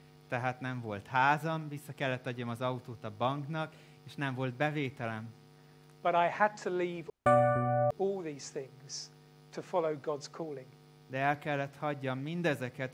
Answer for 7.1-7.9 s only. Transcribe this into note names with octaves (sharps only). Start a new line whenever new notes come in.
B2 D5 F#5
B2